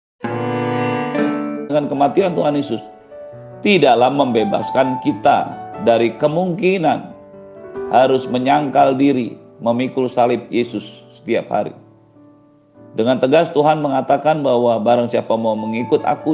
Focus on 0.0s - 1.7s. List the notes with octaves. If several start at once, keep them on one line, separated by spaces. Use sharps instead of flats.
A#2 D3 A#3 B3
A3 D4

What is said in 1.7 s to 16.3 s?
dengan kematian Tuhan Yesus tidaklah membebaskan kita dari kemungkinan harus menyangkal diri, memikul salib Yesus setiap hari. Dengan tegas Tuhan mengatakan bahwa barang siapa mau mengikut aku,